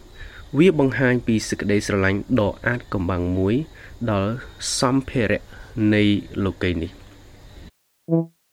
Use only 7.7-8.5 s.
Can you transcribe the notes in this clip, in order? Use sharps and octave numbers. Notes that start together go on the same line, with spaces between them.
E3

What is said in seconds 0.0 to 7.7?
វាបង្ហាញពីសេចក្តីស្រឡាញ់ដ៏អាចកំបាំងមួយដល់សម្ភារៈនៃលោកីនេះ